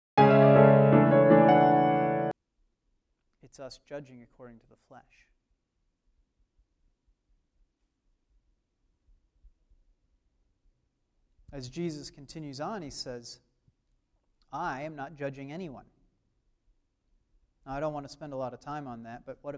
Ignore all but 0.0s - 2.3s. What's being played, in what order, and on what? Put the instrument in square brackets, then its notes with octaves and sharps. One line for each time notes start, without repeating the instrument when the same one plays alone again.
[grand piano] C#3 G#3 C#4 G#5
E5
D5
C#3 G#3 C#4 A4
E3 A3 D4 A4
C#5
E3 A3 D4 D5
F#5